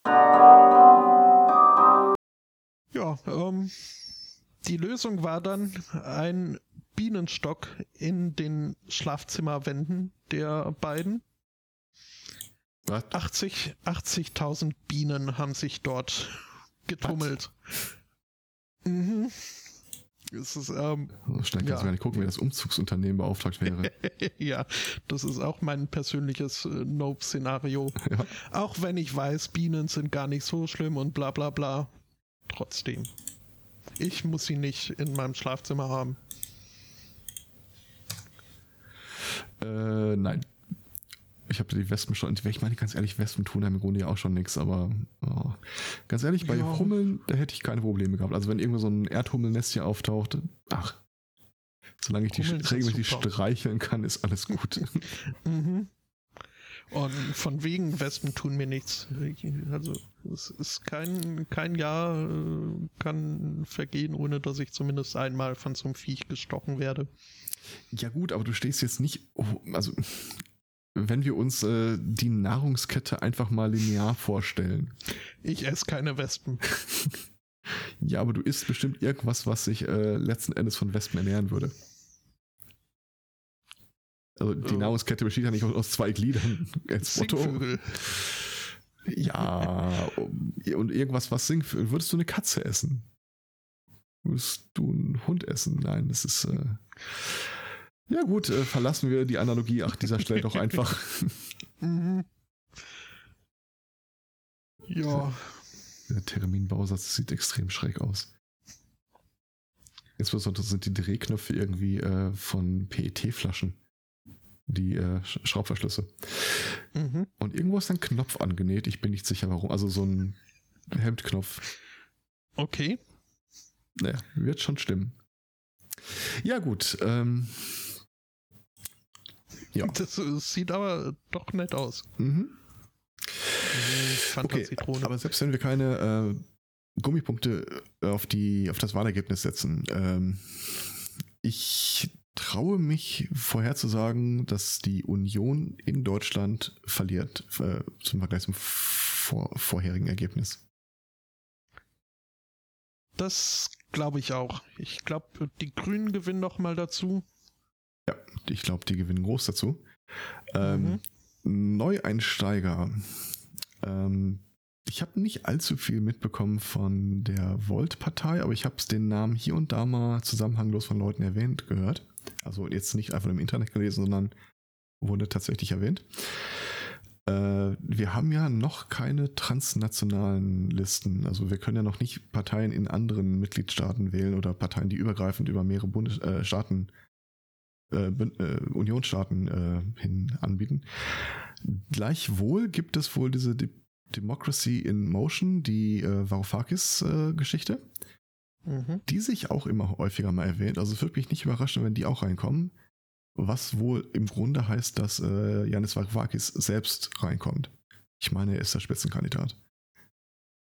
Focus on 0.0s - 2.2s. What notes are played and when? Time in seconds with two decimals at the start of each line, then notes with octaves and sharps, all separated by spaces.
0.05 B2 D3 F#5 A#5
0.32 G3 B3 A#4 C#5
0.71 B3 C4
0.95 F#3
1.48 D#4 D6
1.76 G3 C4 D#4